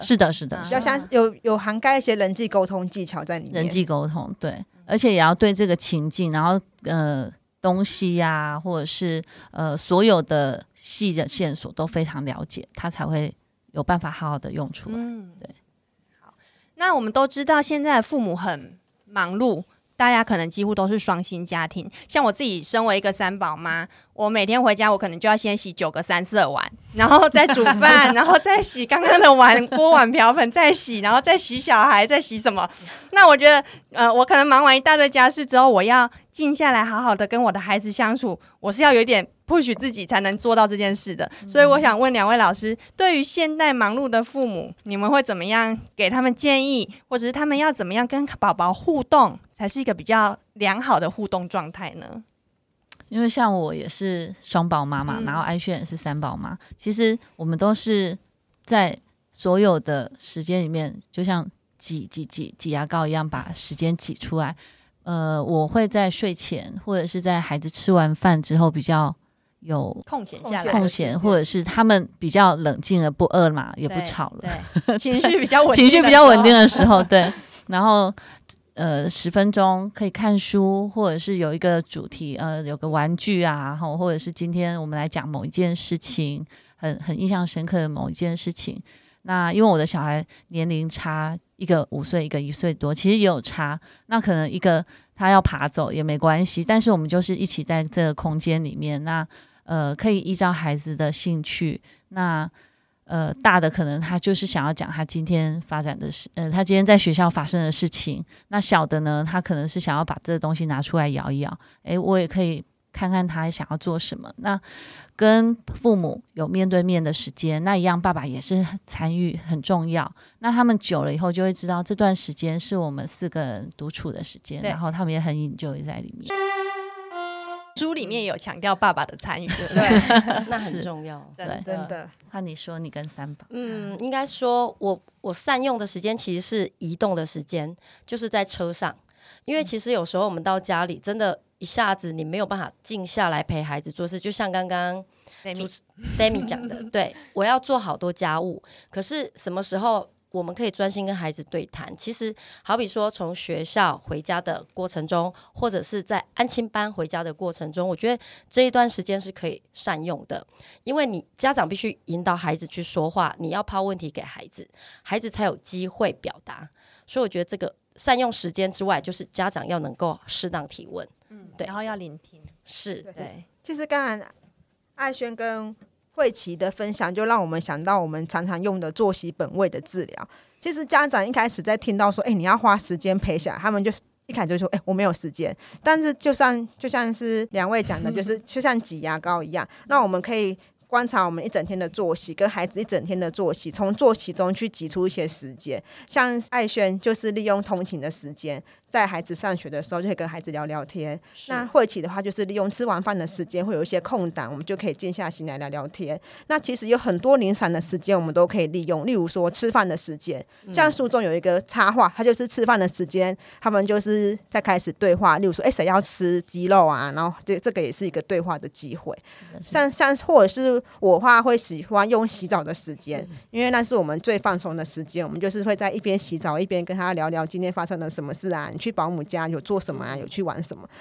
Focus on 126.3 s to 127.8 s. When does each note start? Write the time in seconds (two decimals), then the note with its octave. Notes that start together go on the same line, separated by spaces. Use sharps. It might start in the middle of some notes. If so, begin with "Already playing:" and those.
Already playing: G4
127.12 F4